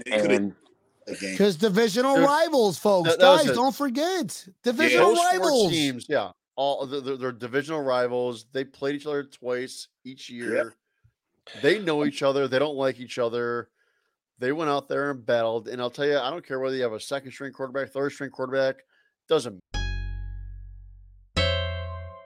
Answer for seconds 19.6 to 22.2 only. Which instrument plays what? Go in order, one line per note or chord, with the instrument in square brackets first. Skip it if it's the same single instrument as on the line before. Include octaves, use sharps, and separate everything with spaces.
[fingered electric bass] F#1 [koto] G#5
[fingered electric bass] F2 [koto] C5 C#5 E5